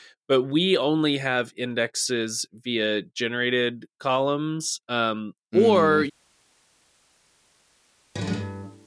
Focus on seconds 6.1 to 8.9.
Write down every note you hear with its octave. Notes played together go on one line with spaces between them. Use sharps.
E3
D3
G#3
G2